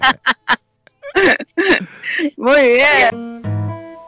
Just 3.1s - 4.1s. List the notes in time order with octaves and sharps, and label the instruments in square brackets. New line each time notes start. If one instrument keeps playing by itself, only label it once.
[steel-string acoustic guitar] A#3
G#2 E3
E4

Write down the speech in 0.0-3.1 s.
muy bien.